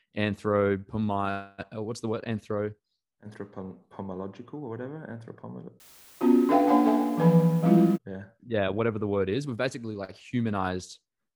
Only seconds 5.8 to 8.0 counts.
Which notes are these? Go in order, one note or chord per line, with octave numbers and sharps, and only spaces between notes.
B3 C#4 F4 F#4
D4 A4 B4 E5 F5 G5
A#3 D4 C#5 F5 F#5 G#5
A4 E5 G#5
E3 F3 B4 G#5 B5
F3 G3 G#3 C4 E4 F4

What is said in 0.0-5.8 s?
anthropomi, uh, what's the word? Anthro, Anthropomological or whatever. Anthropomolo.